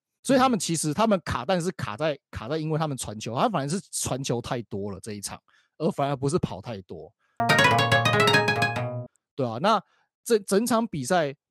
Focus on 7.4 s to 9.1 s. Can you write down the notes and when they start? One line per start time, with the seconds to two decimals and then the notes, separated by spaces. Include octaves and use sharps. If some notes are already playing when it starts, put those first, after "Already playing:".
Already playing: A#2 A#3
7.49 D#4 A#4
7.58 C#5
7.64 B4
7.71 A#2
7.78 C#5
7.91 A#2 C#5
8.05 D#5
8.13 G#3
8.20 E5
8.27 A#5
8.33 D#4 G#5
8.48 G#5
8.56 A#2
8.62 G#5
8.76 B2